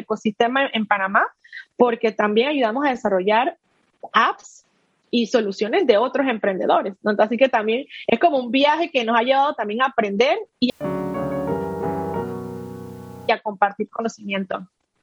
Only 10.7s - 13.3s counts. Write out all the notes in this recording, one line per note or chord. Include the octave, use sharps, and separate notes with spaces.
D2 C#3 F#3 D5
D2 C#3 F#3 C#5
C#5
F#2 E3 G3 A#4
F#2 E3 G3
B2 F#3 A#4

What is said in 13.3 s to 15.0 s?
a compartir conocimiento.